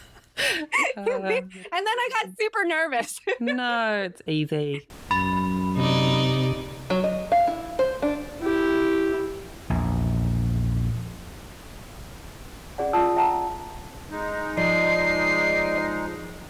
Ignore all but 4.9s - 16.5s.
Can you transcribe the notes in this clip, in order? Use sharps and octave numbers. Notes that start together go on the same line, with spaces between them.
F#2 B5
C3 D#4 D5
F#3
D#5
F5
E4
C5
D4
E4 G4
A#1 E2
C#4 G#4 D5 F#5
C#4 F4 D5 A5 D#6 E6
E5 F#5 G5 A5 A#5
G#3 D#4
F3 D5 D#5 C7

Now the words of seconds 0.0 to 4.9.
uh, and then I got super nervous. No, it's easy.